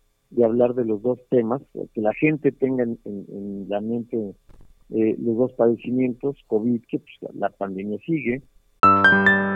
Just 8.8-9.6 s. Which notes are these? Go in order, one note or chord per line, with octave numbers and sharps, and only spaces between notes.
G2 E6
G6
G3
A6